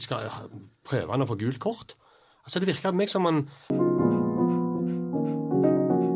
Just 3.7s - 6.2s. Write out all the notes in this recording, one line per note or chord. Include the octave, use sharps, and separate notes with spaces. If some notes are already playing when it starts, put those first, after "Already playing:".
Already playing: C#3 F#3 B3 D#4
F4
A#2 F3 G#3 B3 F4
F3 B3
F3 B3
D#3 A#3 C#4
C#3 F#3 C#4 F#4
D#4
D#4
F3 A#3 C#4 F#4